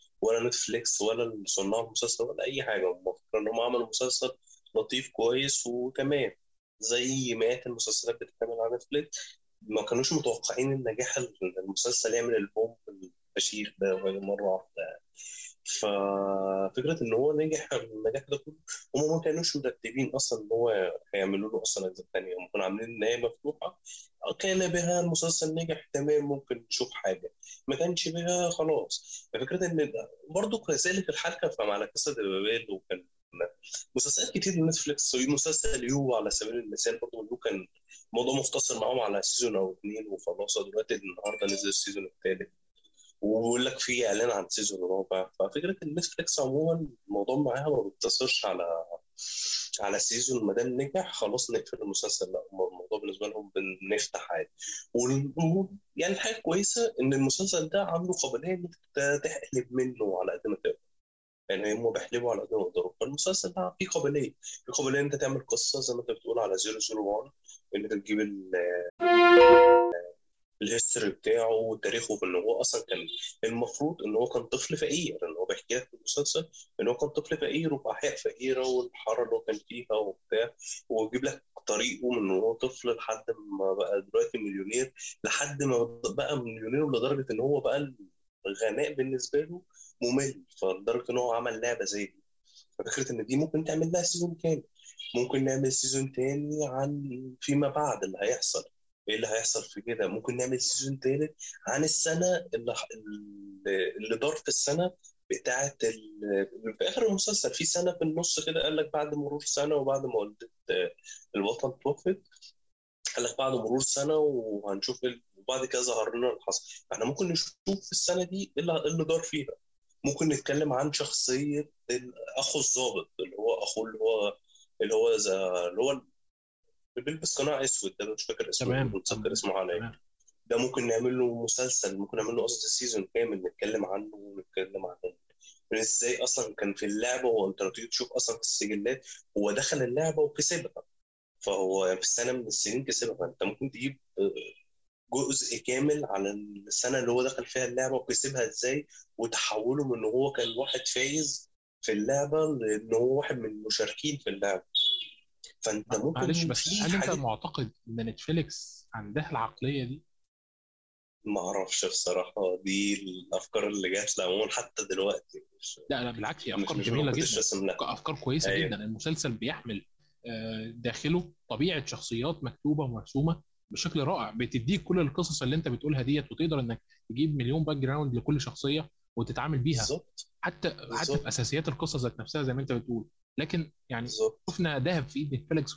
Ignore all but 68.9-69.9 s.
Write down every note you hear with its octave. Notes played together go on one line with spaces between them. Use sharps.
F4
B4 A#5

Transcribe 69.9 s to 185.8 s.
ال history بتاعه وتاريخه في إن هو أصلا كان المفروض إن هو كان طفل فقير إن هو بيحكي لك في المسلسل إن هو كان طفل فقير وفي احياء فقيرة والحاره اللي هو كان فيها وبتاع ويجيب لك طريقه من هو طفل لحد ما بقى دلوقتي مليونير لحد ما بقى مليونير لدرجة إن هو بقى الغنى بالنسبة له ممل فلدرجة إن هو عمل لعبة زي دي. ففكرة إن دي ممكن تعمل لها season كامل ممكن نعمل season تاني عن فيما بعد اللي هيحصل. إيه اللي هيحصل في كده؟ ممكن نعمل سيزون تالت عن السنة اللي اللي دار في السنة بتاعه في آخر المسلسل. في سنة في النص كده قال لك بعد مرور سنة وبعد ما والدة البطل توفت قال لك بعد مرور سنة وهنشوف وبعد كده ظهر لنا اللي حصل. إحنا ممكن نشوف في السنة دي إيه اللي إيه دار فيها. ممكن نتكلم عن شخصية أخو الضابط اللي هو أخوه اللي هو اللي هو اللي هو بيلبس قناع أسود ده مش فاكر اسمه تمام. متذكر اسمه على تمام. ده ممكن نعمل له مسلسل ممكن نعمل له قصدي season كامل نتكلم عنه ونتكلم عن إزاي أصلا كان في اللعبة وانت لو تيجي تشوف أصلا في السجلات هو دخل اللعبة وكسبها. فهو في سنة من السنين كسبها. فانت ممكن تجيب آه، جزء كامل على السنة اللي هو دخل فيها اللعبة وكسبها إزاي وتحوله من ان هو كان واحد فايز في اللعبة لأن هو واحد من المشاركين في اللعبة. فانت ممكن معلش بس هل انت معتقد إن نتفليكس عندها العقلية دي؟ ما أعرفش بصراحة دي الأفكار اللي جات لي عموما حتى دلوقتي مش لا لا بالعكس هي أفكار مش جميلة جدا أفكار كويسة أيوة. جدا المسلسل بيحمل آه، داخله طبيعة شخصيات مكتوبة ومرسومة بشكل رائع بتديك كل القصص اللي أنت بتقولها ديت وتقدر إنك تجيب مليون background لكل شخصية وتتعامل بيها بالظبط حتى حتى بالظبط. في اساسيات القصة ذات نفسها زي ما أنت بتقول لكن يعني بالظبط. شفنا ذهب في إيد نتفليكس